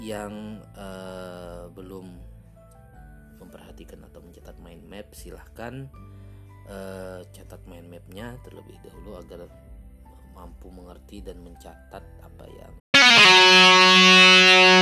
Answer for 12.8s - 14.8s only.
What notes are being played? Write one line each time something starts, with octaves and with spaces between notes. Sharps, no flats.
C#4
B3
A#3
G#3
F#3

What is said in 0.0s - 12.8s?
yang uh, belum memperhatikan atau mencatat mind map, silahkan uh, catat mind mapnya terlebih dahulu agar mampu mengerti dan mencatat apa yang